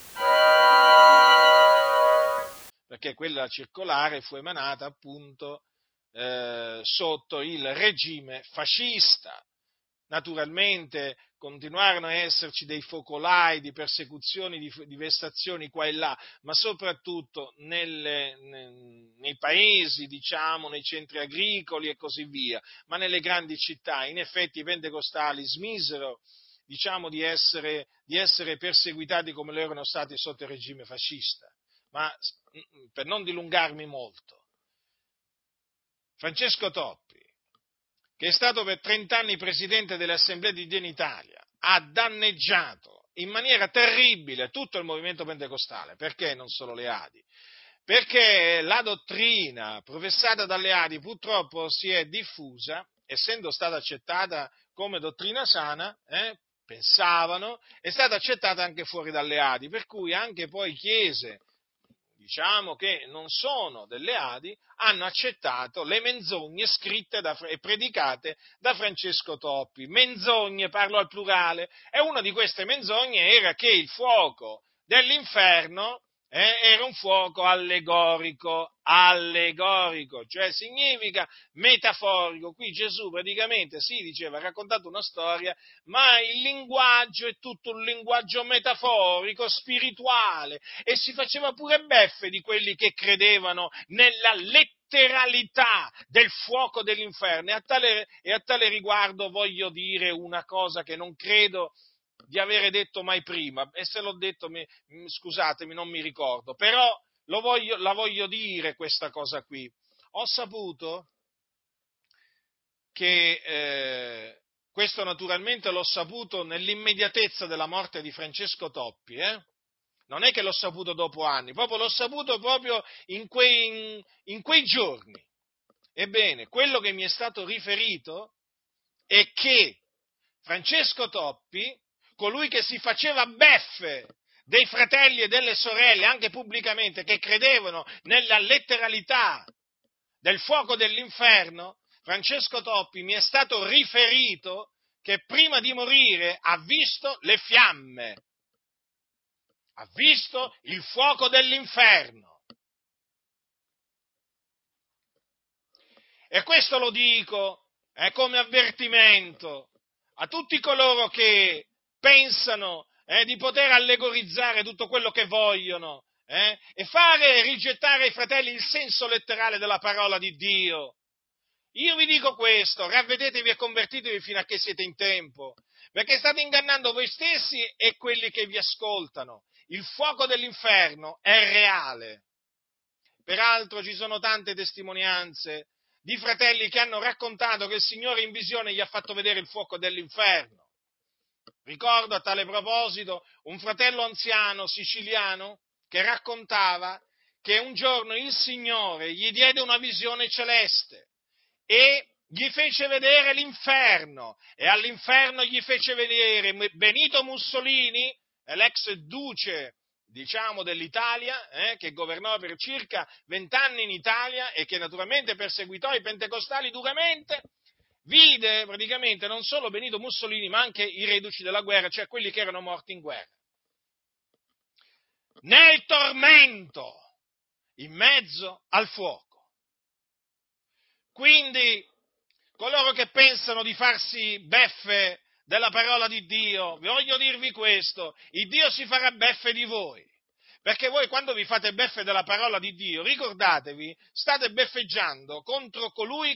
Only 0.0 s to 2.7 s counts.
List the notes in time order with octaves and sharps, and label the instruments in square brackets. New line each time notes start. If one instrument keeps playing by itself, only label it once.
[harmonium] B4 C#5 D#5 [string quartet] G5 B5 F6